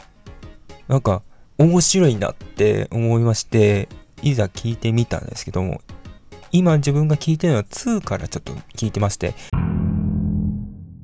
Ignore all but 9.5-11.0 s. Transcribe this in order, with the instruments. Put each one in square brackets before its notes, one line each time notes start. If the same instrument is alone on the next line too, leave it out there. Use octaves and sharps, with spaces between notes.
[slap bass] E1 F#2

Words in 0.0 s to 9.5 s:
なんか、面白いなって思いまして、いざ聞いてみたんですけども、今自分が聞いてるのは2からちょっと聞いてまして、